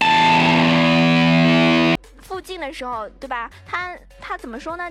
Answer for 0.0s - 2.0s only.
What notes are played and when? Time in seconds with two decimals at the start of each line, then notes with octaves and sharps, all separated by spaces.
0.02 E2 A5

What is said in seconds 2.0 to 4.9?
附近的时候，对吧？他他怎么说呢？